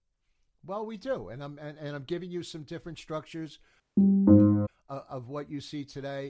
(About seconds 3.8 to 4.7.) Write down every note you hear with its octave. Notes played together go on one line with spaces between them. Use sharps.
G3
G#2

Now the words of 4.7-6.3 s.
uh, of what you see today.